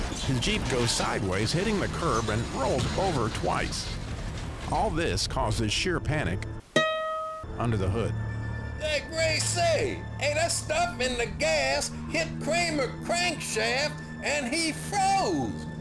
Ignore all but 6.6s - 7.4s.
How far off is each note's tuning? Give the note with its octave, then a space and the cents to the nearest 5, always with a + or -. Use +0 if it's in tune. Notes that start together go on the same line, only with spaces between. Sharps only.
D#5 +30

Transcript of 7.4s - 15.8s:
under the hood. Hey, Gracie! Hey, that stuff in the gas hit Kramer crankshaft and he froze.